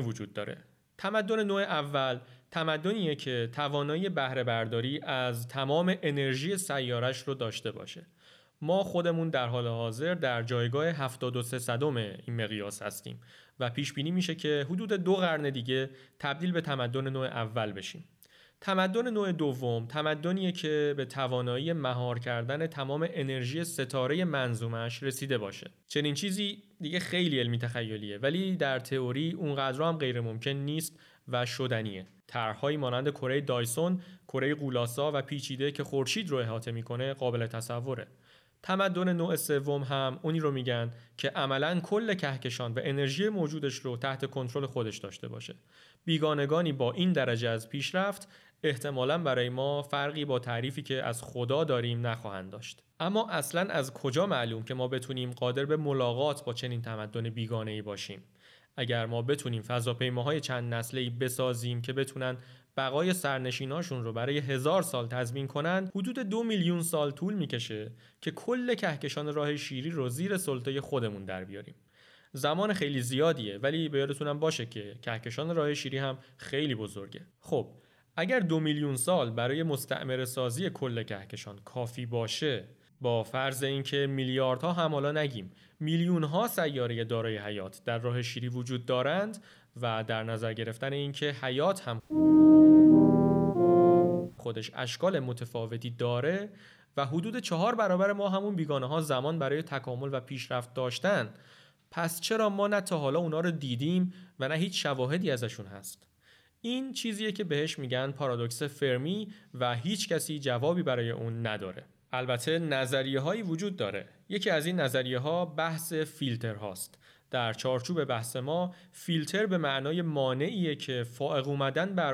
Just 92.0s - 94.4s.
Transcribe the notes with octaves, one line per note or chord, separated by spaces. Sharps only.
F#1 F2 C3 D#4
E2 B2 G3
B1 A2 F3 F4